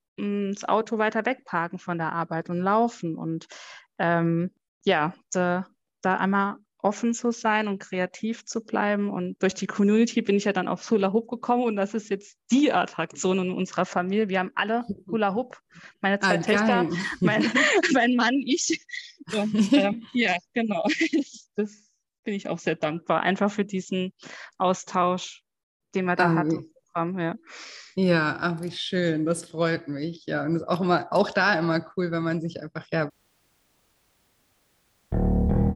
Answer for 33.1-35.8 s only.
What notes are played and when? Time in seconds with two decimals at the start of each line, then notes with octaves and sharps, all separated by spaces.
35.12 D1
35.49 D#1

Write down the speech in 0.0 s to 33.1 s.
hm, das Auto weiter wegparken von der Arbeit und laufen und ähm, ja, da, da einmal offen zu sein und kreativ zu bleiben. Und durch die Community bin ich ja dann auf Hula Hoop gekommen und das ist jetzt die Attraktion in unserer Familie. Wir haben alle Hula Hoop, meine zwei ah, Töchter, mein, mein Mann, ich. Und, ähm, ja, genau. Das bin ich auch sehr dankbar, einfach für diesen Austausch, den wir da ah, hatten. Ja. ja, ach, wie schön, das freut mich. Ja, und es ist auch immer, auch da immer cool, wenn man sich einfach, ja,